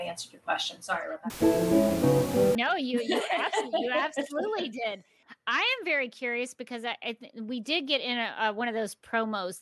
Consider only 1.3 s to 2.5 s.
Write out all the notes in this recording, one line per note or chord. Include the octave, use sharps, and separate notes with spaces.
B3 E4 A4
F3
G#3 C#4 E4
F2
C#3 F#3 B3 D#4
F#2
D#3 G3 B3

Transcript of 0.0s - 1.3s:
answered your question. Sorry, Rebecca.